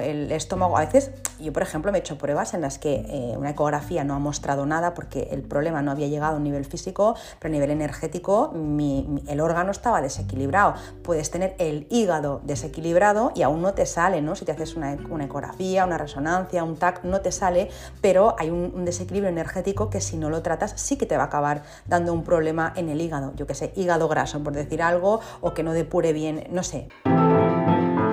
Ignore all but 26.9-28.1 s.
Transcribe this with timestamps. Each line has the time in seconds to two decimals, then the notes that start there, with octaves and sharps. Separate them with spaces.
27.05 C3 E3 G4
27.18 A4
27.30 E4 G4
27.36 C3 F3
27.66 C3 F3
27.97 A2